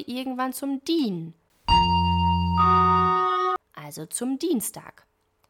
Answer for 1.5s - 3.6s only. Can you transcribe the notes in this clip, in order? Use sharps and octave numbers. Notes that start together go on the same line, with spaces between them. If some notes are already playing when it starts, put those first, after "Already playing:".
F2 A#5
F#4 D#6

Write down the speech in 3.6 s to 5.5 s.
also zum Dienstag.